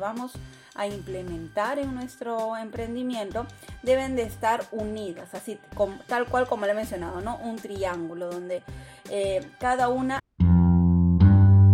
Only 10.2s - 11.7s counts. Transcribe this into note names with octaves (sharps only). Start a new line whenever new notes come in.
F2
G2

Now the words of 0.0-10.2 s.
vamos a implementar en nuestro emprendimiento deben de estar unidas, así tal cual como le he mencionado, ¿no? Un triángulo donde eh, cada una